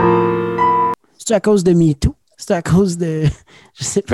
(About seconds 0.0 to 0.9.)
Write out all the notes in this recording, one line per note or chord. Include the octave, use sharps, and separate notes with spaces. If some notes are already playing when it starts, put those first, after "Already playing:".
Already playing: A2 F3 A#3 A#5
B5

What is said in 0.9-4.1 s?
C'est à cause de MeToo? C'est à cause de. Je sais pas.